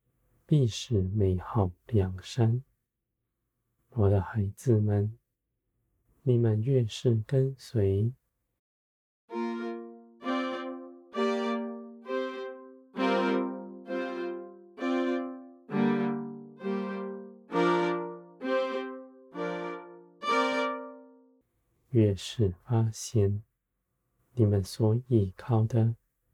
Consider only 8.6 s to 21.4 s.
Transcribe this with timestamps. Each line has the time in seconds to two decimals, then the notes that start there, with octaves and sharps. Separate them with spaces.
9.31 A#3 F4 A#4
10.23 C4 F4 D5
11.14 A#3 G4 D5
12.05 C4 G4 C5
12.96 G3 C4 F4 A#4
13.87 G3 C4 F4 C5
14.78 C4 F4 D5
15.69 D3 G3 A#3
16.60 G3 A#3 G4 C5
17.51 F3 D4 A#4 D5
18.43 C4 G4 C5
19.34 F3 D4 A#4 D5
20.25 C4 A#4 D5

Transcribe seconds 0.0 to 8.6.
必是美好良善。我的孩子们，你们越是跟随，